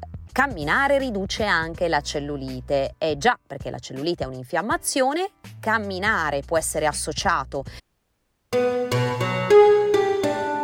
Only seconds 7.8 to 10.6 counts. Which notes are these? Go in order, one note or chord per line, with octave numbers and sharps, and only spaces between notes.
B3
B2
F#3
G#4
G4
D4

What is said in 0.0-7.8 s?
Camminare riduce anche la cellulite. E già, perché la cellulite è un'infiammazione, camminare può essere associato